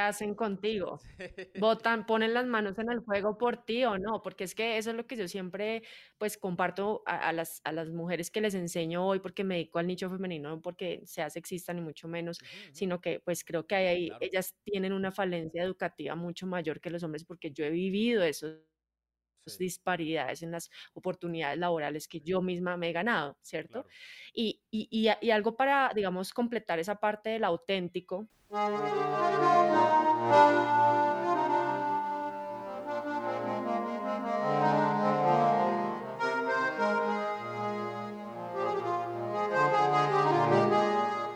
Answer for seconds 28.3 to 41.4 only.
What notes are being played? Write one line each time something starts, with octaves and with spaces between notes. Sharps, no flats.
G#3 G#4
D3 G#4
G#4
D3 G4
G#3 G4
F4
D3 G4
F4
G#3
A#2 D#4
A#2
A#2
G3 D4
A#2
A#2
G3
C3
F4
C3
D#4
C3 D4
G3
G3
G3
G3
A#2
A#2 C4
A#2 D4
A#2 D4
G#3 C4
G#3 C4
G#3 A#3
G#3 A#3
G#3 C4
G#3 A#3
D3 C4
G#3 D#4
D4
D3
D3 C4
F3
A#3
G#3
C3
D#3
C3
C3 A#4
C3
C5
D#3
G#3 A#4
G#3
G#4
G#3
A#2
G#3
A#2
G#3
A#2
F3
A#2 G4
G#4
A#2 G4
F4
A#2
G#3
F3 G#4
D3 C5
D3 G#4
G#3 G#4
D3 G4
D#4
A#2 F4
G#3 G4
G#3 G#4
A#2
A#2